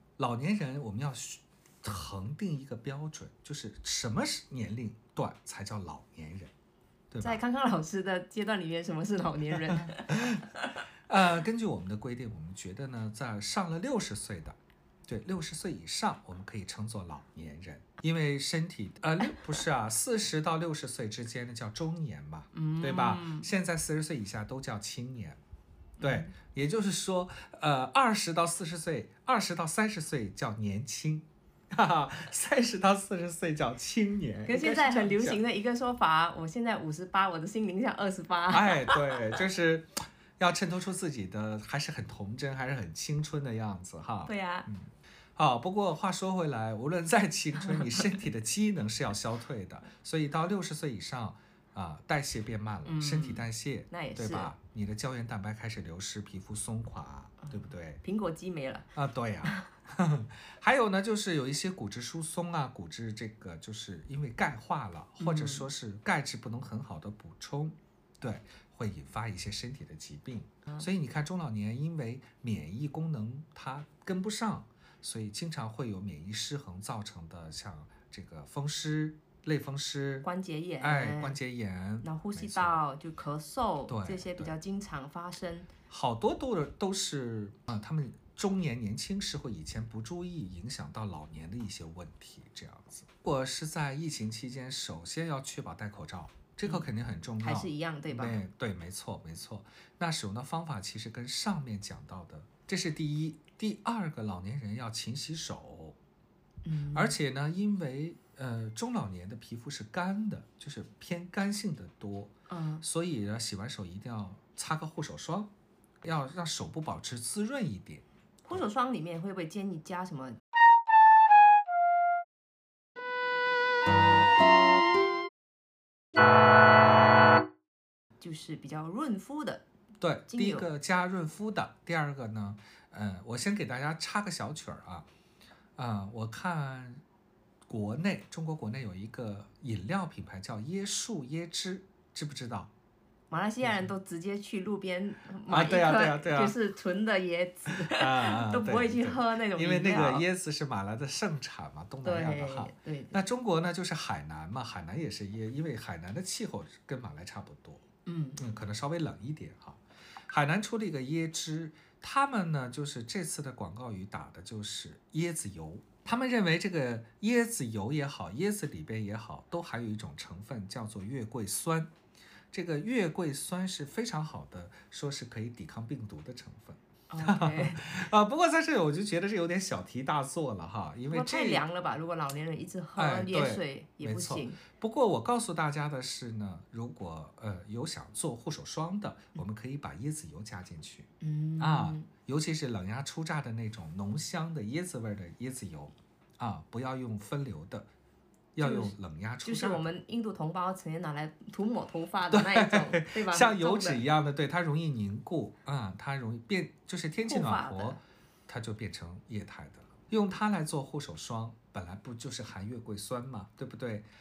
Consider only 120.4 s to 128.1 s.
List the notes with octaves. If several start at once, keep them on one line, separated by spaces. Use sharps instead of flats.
A#5
A5
G#5
F5
B4
G2 E3 A#5
F#3 C#4 F4 E5 C6
G4
G#2 B2 A3 B4 E5 F#6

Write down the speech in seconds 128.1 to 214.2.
就是比较润肤的？对，第一个加润肤的，第二个呢，嗯，我先给大家插个小曲儿啊，啊、我看国内中国国内有一个饮料品牌叫椰树椰汁，知不知道？马来西亚人都直接去路边啊买一对啊颗，对啊啊就是纯的椰子，都不会去喝那种因为那个椰子是马来的盛产嘛，东南亚的哈。那中国呢，就是海南嘛，海南也是椰，因为海南的气候跟马来差不多。嗯，嗯，可能稍微冷一点哈。海南出了一个椰汁，他们呢就是这次的广告语打的就是椰子油。他们认为这个椰子油也好，椰子里边也好，都含有一种成分叫做月桂酸。这个月桂酸是非常好的，说是可以抵抗病毒的成分啊。不过在这里我就觉得是有点小题大做了哈，因为这太凉了吧？如果老年人一直喝哎对椰水也不行。不过我告诉大家的是呢，如果呃有想做护手霜的，我们可以把椰子油加进去。嗯啊，尤其是冷压初榨的那种浓香的椰子味儿的椰子油，啊，不要用分流的，要用冷压初榨的。就是我们印度同胞曾经拿来涂抹头发的那一种，对吧？像油脂一样的，对它容易凝固啊、它容易变，就是天气暖和，它就变成液态的了。用它来做护手霜，本来不就是含月桂酸嘛，对不对？